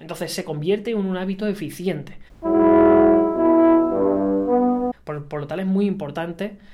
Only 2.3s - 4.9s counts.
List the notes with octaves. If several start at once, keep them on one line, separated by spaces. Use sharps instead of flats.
G#2 F#3 E4
B1 B2 E4
G2
B3